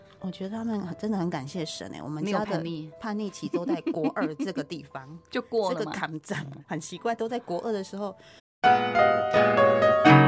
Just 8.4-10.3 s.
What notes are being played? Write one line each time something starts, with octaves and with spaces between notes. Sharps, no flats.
A#2 G#3 B3 F#5
F5
D#5
A#2 G#3 B3 D#5
C#5
D#5
C#3 F#3 A#3 D#4 F#5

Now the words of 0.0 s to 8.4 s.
我觉得他们真的很感谢神哎，我们家的叛逆叛逆期都在国二这个地方 就过了这个坎站，很奇怪，都在国二的时候。